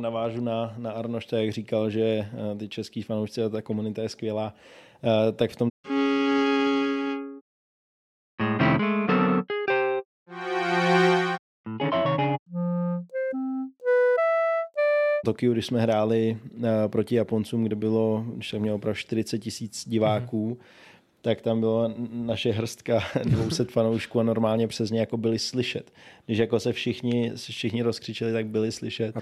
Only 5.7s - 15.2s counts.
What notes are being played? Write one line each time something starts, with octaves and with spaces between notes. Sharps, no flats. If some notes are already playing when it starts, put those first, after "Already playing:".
C#4 G#4
A2 G#3
F2 C3 D#3 A3 C#4 E4
G#3 A3
D3 F#3 B3 C4 A4 A#4
G#4
G4 C5
F3 F#4 G5
A2
D3 D#3 C#4 G#4
F2 G#2 E4 C#5 E5 C6
C3 D#3 C#5
C#3 D4 G#4
F3
C5
C4
B4
E5
D5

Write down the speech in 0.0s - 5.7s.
navážu na, na Arnošta, jak říkal, že eh, ty český fanoušci a ta komunita je skvělá. Eh, tak v tom